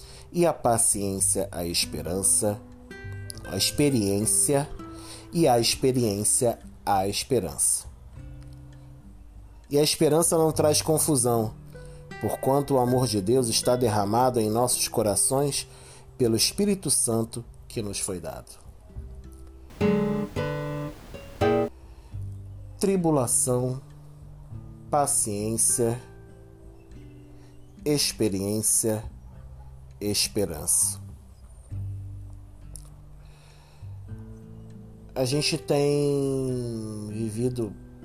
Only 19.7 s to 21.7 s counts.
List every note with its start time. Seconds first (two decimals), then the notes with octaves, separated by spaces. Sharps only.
19.81 D3 F#3 G#3
20.36 D3 B4
21.14 C#5
21.41 A#2 E4 G#4 D5 E5 G5